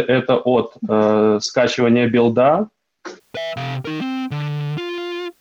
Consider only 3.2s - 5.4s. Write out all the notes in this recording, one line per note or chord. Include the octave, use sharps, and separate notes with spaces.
B4 E5
C3 F5
D#4 A#4
C4
D3
F4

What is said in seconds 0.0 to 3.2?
Это от э, скачивания билда